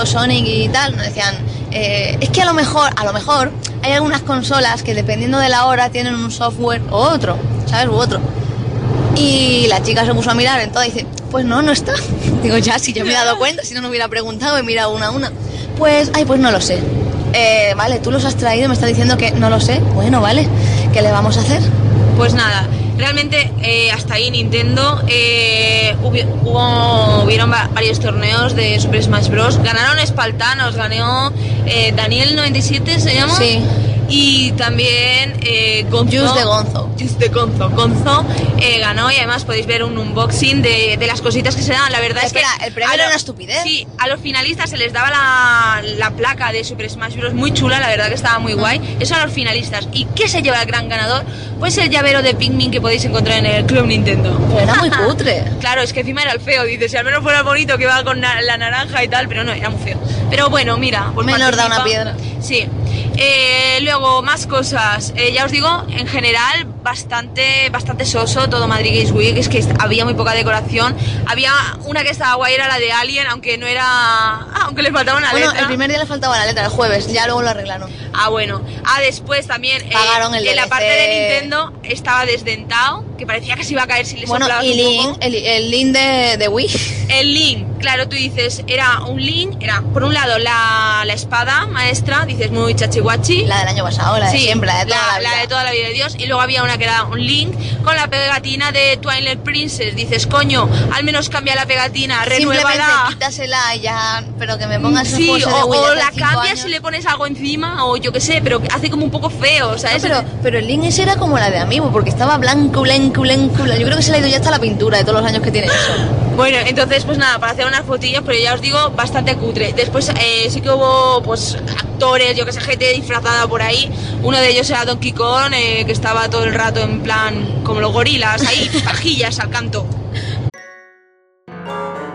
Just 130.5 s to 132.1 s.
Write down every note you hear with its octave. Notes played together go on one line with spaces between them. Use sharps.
F#4 C#5 A#6 B6
G1 F3 B3 A4
C#3 G#3 G#4 A#5 D6
D3 D#3 F#3 C#4